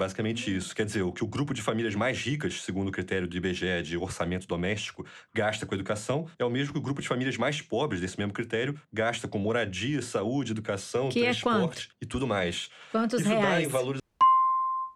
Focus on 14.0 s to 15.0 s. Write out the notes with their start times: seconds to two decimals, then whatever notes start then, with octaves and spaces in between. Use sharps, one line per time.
14.21 C6